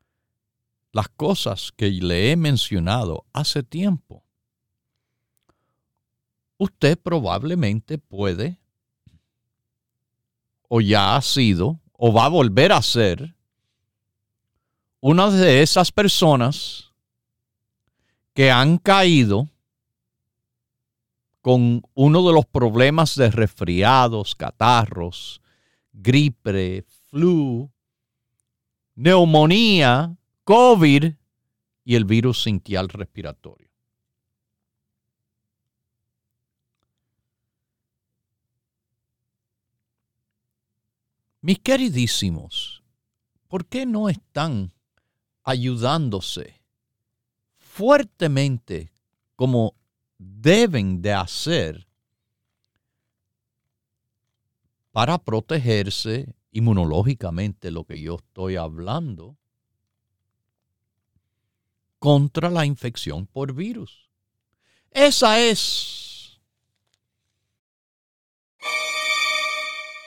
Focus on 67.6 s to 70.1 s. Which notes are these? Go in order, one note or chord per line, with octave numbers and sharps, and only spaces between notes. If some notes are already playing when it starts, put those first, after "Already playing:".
D#5 D6 C#7